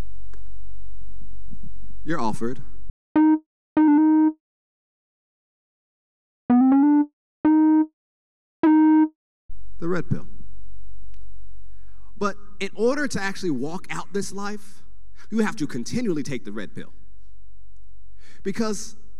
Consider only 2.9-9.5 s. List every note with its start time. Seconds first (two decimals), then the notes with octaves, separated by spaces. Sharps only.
3.16 D#4
3.77 D#4
3.88 D4
3.98 D#4
6.50 B3
6.61 C4
6.72 C#4
6.83 D4
7.45 D#4
8.63 E4
8.67 D#4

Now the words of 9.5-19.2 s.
the red pill. But in order to actually walk out this life, you have to continually take the red pill. Because